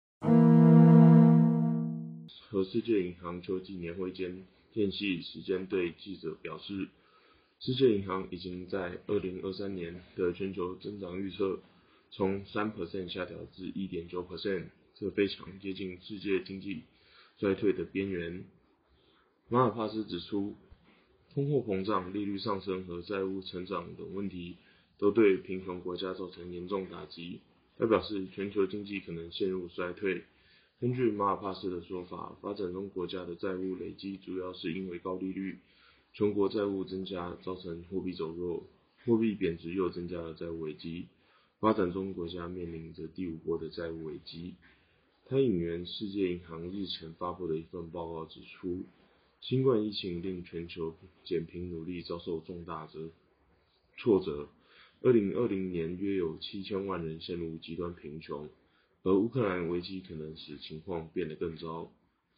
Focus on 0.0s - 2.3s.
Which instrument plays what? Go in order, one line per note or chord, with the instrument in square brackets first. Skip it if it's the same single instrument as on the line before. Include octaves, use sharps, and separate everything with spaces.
[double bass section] E3 A#3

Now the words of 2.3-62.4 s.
和世界银行秋季年会间间隙时间对记者表示。世界银行已经在二零二三年的全球增长预测 从三 percent 下调至一点九 percent，这非常接近世界经济 衰退的边缘。马尔帕斯指出，通货膨胀、利率上升和债务成长等问题都对贫穷国家造成严重打击。他表示，全球经济可能陷入衰退。根据马尔帕斯的说法，发展中国家的债务累积主要是因为高利率。全国债务增加造成货币走弱，货币贬值又增加了债务危机。发展中国家面临着第五波的债务危机。他引援世界银行日前发布的一份报告指出，新冠疫情令全球减贫努力遭受重大折挫折。二零二零年约有七千万人陷入极端贫穷，而乌克兰危机可能使情况变得更糟。